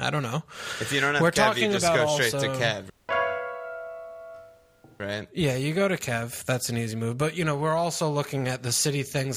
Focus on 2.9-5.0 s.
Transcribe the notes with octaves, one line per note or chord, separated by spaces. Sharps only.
B4 C#5 E5 F5 C#6 F6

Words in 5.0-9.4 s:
right? Yeah, you go to Kev. That's an easy move. But, you know, we're also looking at the city things.